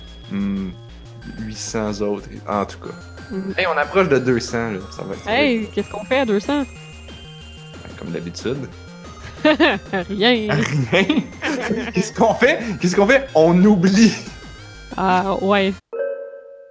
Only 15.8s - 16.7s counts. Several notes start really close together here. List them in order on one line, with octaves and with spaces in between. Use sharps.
A#4 C5 C#5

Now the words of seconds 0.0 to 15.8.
hmm, 800 autres. En tout cas. Mhm. Hey, on approche de 200, là. Ça va être Hey, qu'est-ce qu'on fait à 200? être comme d'habitude. Rien! Rien? Qu'est-ce qu'on fait? Qu'est-ce qu'on fait? On oublie. Ah, ouais.